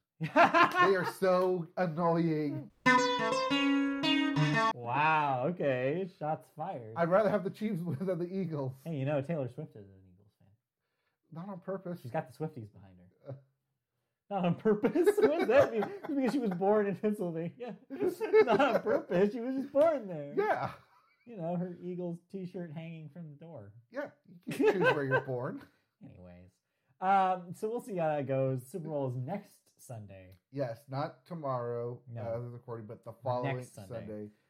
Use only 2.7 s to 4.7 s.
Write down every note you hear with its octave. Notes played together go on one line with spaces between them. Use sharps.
B3
B4
A3
C5
C#4
D#4
D3
A3